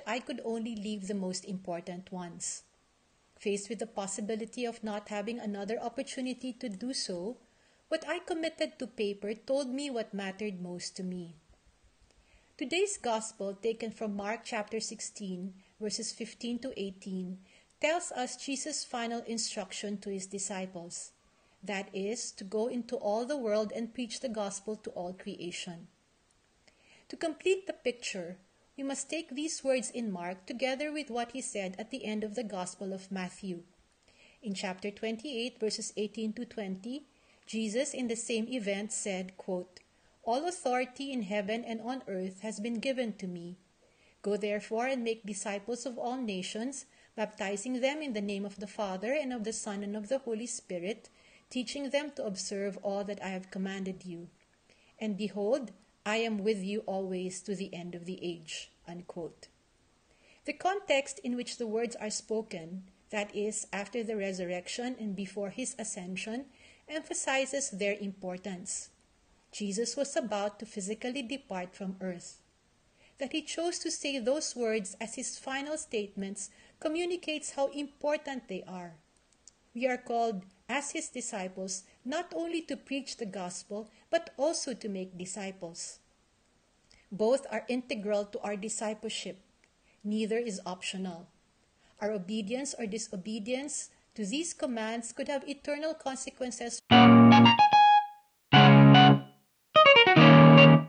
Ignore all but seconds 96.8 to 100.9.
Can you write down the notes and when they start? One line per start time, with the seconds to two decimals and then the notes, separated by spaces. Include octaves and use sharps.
96.91 A#2 A#3 C#4 F#5
97.32 G#5
97.46 A#5
97.59 G#5
97.73 G#5
98.53 C#3 G#3 C#4 F#5
98.94 F#5
99.76 D#5
99.86 C#5
99.96 A#4
100.07 F#4
100.16 D#3 A#3 C#4 D#4
100.58 C#5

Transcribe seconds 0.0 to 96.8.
I could only leave the most important ones. Faced with the possibility of not having another opportunity to do so, what I committed to paper told me what mattered most to me. Today's gospel, taken from Mark chapter 16, verses 15 to 18, tells us Jesus' final instruction to his disciples that is, to go into all the world and preach the gospel to all creation. To complete the picture, we must take these words in Mark together with what he said at the end of the Gospel of Matthew. In chapter 28, verses 18 to 20, Jesus in the same event said, quote, All authority in heaven and on earth has been given to me. Go therefore and make disciples of all nations, baptizing them in the name of the Father and of the Son and of the Holy Spirit, teaching them to observe all that I have commanded you. And behold, I am with you always to the end of the age. Unquote. The context in which the words are spoken, that is, after the resurrection and before his ascension, emphasizes their importance. Jesus was about to physically depart from earth. That he chose to say those words as his final statements communicates how important they are. We are called, as his disciples, not only to preach the gospel, but also to make disciples. Both are integral to our discipleship. Neither is optional. Our obedience or disobedience to these commands could have eternal consequences